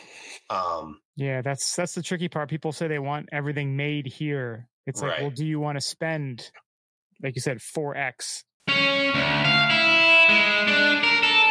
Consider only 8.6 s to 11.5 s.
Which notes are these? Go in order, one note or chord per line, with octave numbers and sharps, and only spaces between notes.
C#4
D2
F5
E4
G#3
D4
A#4
A4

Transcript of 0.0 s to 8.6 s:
Um, Yeah, that's that's the tricky part. People say they want everything made here. It's like, Right. well, do you want to spend, like you said, four x,